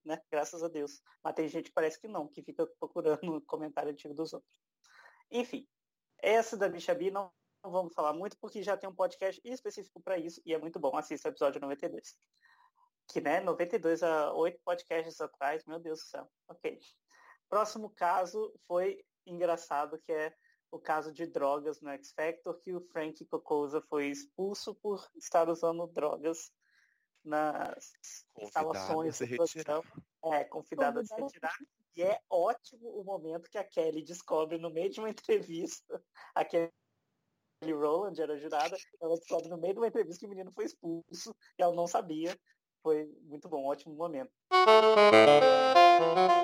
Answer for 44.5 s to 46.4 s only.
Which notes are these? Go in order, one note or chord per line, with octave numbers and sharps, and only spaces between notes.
F#4
A3
A3
G#3
A2
D3
C4
F4
E3
F#3
F4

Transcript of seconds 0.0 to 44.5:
né? Graças a Deus. Mas tem gente que parece que não, que fica procurando comentário antigo dos outros. Enfim, essa da Bicha não vamos falar muito, porque já tem um podcast específico para isso e é muito bom. Assista o episódio 92 que né, 92 a 8 podcasts atrás, meu Deus do céu. Ok. Próximo caso foi engraçado, que é o caso de drogas no X Factor, que o Frank Cocosa foi expulso por estar usando drogas nas instalações de produção. É, convidado a se retirar. E é ótimo o momento que a Kelly descobre no meio de uma entrevista, a Kelly Rowland era jurada, ela descobre no meio de uma entrevista que o menino foi expulso e ela não sabia foi muito bom, um ótimo momento.